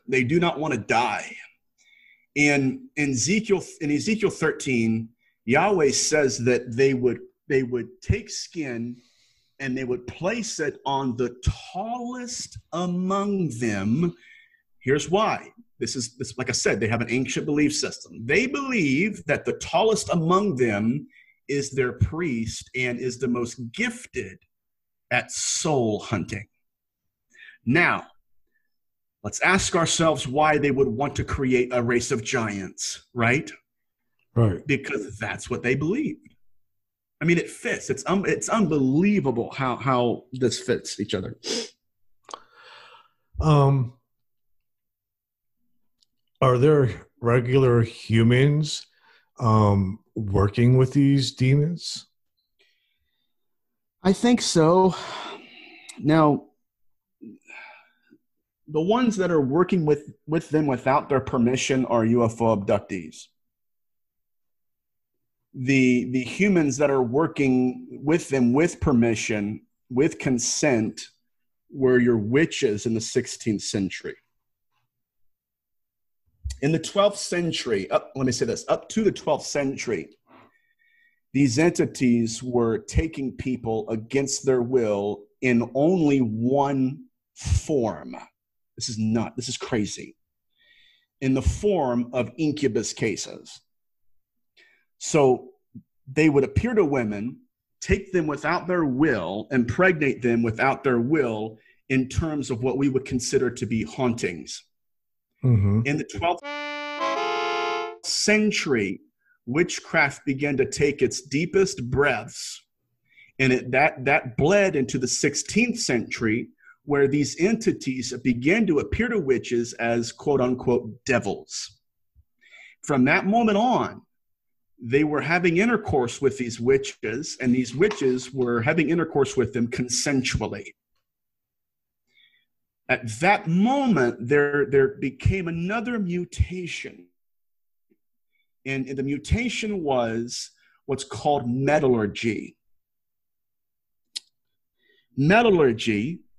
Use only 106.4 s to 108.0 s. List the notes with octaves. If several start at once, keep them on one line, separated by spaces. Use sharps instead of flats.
D4
C#4 E4 C6
F4 G#4 A4